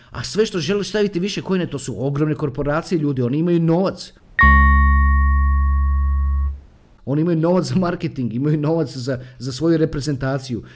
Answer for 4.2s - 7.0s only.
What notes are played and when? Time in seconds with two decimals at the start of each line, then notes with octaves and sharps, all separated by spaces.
4.39 C#2 C#6 A#6